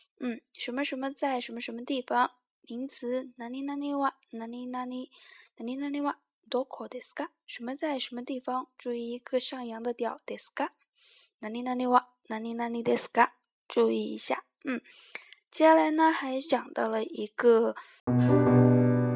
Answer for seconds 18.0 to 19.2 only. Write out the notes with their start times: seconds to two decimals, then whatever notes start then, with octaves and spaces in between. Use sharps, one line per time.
18.07 B2
18.28 B3 D4 G4
18.47 B2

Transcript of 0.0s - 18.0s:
嗯，什么什么在什么什么地方，名词哪里哪里哇，哪里哪里哪里哪里哇。どこですか？什么在什么地方？注意一个上扬的调。ですか？哪里哪里哇？哪里哪里ですか？注意一下。嗯，接下来呢，还讲到了一个，